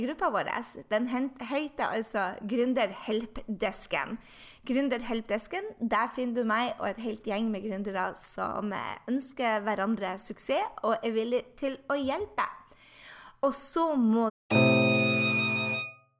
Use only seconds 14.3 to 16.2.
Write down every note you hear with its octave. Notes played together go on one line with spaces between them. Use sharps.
A2 C3 D#6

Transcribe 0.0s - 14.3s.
gruppa vår. Den heter altså Gründerhelpdesken. Gründerhelpdesken, der finner du meg og et helt gjeng med gründere som ønsker hverandre suksess og er villig til å hjelpe. Og så må